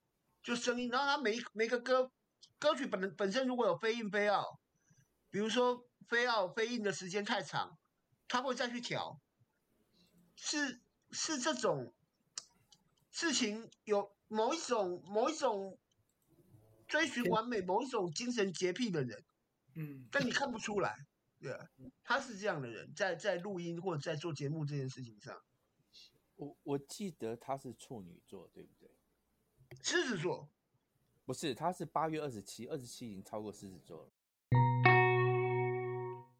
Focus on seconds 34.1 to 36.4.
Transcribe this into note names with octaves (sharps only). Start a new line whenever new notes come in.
B2 A#5
F#4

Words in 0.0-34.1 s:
就声音，然后他每每个歌 歌曲本本身如果有 fade in fade out，比如说 fade out fade in 的时间太长，他会再去调，是是这种事情有某一种某一种追寻完美某一种精神洁癖的人，嗯，但你看不出来，对，他是这样的人，在在录音或者在做节目这件事情上。我我记得他是处女座，对不对？狮子座，不是，他是八月二十七，二十七已经超过狮子座了。